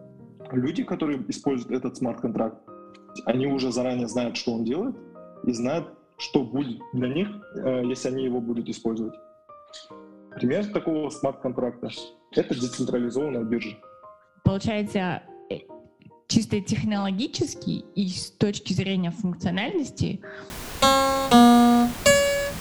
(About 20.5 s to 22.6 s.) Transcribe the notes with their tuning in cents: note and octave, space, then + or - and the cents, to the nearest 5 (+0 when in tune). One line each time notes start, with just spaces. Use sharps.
C#4 -45
A#3 +45
C#5 +35